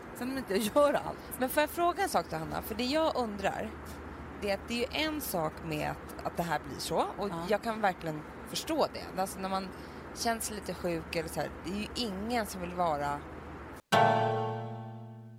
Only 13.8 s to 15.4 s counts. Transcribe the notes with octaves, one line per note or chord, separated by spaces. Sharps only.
A#2 A3 G5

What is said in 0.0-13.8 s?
Sen om inte jag gör allt. Men får jag fråga en sak då Hanna? För det jag undrar, det det är ju en sak med att, att det här blir så och Ja. jag kan verkligen förstå det. Alltså när man känner sig lite sjuk eller så här, det är ju ingen som vill vara